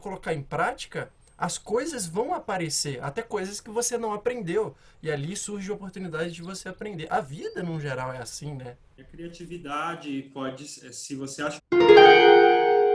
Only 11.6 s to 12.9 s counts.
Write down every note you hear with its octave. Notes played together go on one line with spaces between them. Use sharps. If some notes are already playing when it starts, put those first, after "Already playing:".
F4
A#4
G#4
G5
F#5